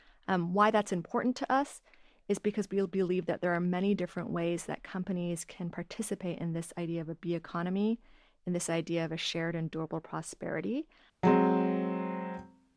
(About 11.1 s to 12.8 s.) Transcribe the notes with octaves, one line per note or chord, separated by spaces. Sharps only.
F#3 G#3 C4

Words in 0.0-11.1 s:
Um, why that's important to us is because we believe that there are many different ways that companies can participate in this idea of a B economy, in this idea of a shared and durable prosperity,